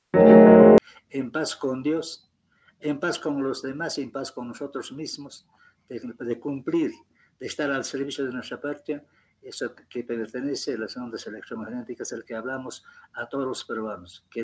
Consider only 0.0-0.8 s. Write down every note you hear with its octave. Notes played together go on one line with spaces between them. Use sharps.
G#2 D#3 F#3 A3 C#4
F#3
G#3
F#3